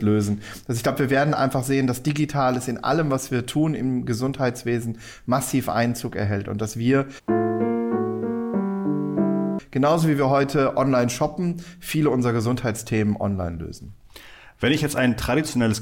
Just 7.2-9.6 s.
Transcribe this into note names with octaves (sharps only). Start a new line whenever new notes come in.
A2 F4
A#3
A2 F#4
A#3
G3
D3
G3 E4